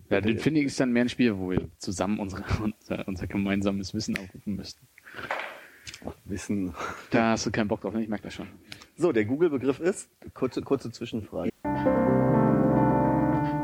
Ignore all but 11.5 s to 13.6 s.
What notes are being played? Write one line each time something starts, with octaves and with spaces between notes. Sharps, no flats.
C2 D4
D4
C2 C4
A#3
C3 G3
G3
D#3
A3
C2 D4
C4
C2
D4
C3 D4
D#4
D#3
D4
D3 D4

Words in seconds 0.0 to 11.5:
ja, dann finde ich ist dann mehr ein Spiel, wo wir zusammen unsere, unser, unser gemeinsames Wissen aufrufen müssten. Ach, Wissen. Da hast du keinen Bock drauf, ne? ich merke das schon. So, der Google-Begriff ist? Kurze, kurze Zwischenfrage.